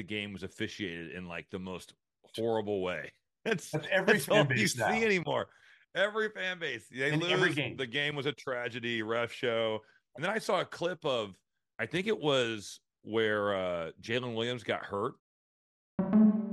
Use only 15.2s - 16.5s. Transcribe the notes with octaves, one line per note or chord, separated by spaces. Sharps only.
G3
A3
G3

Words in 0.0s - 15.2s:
the game was officiated in like the most horrible way. That's, That's every that's fan base you now. see anymore. Every fan base, they In lose. game. The game was a tragedy. Ref show, and then I saw a clip of. I think it was where uh, Jaylin Williams got hurt.